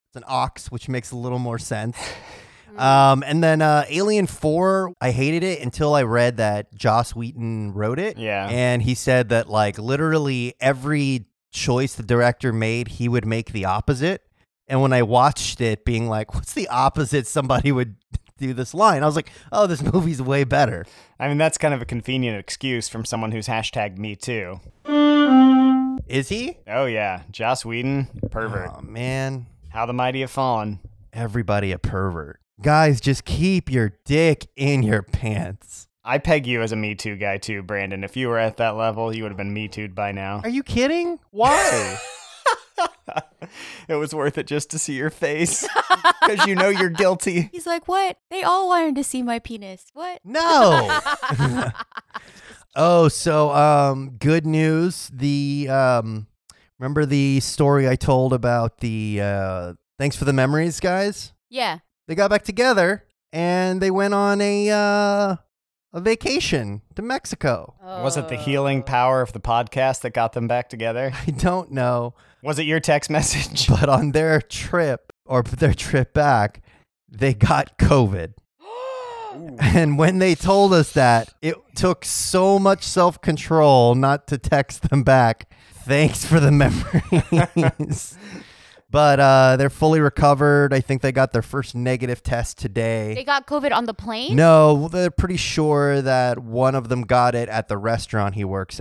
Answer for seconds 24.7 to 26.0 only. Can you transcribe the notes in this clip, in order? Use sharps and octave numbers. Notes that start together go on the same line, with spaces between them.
D4
C4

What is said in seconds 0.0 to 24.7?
It's an ox, which makes a little more sense. Um, and then uh, Alien 4, I hated it until I read that Joss Whedon wrote it. Yeah. And he said that, like, literally every choice the director made, he would make the opposite. And when I watched it, being like, what's the opposite somebody would do this line? I was like, oh, this movie's way better. I mean, that's kind of a convenient excuse from someone who's hashtag me too.